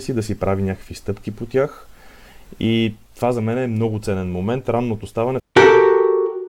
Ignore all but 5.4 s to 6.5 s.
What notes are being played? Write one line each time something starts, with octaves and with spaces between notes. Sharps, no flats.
F#4 G4 A4 A#4